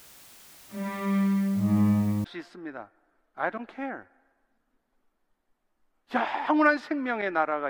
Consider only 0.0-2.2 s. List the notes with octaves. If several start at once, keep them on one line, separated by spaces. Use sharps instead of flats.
G3
G#2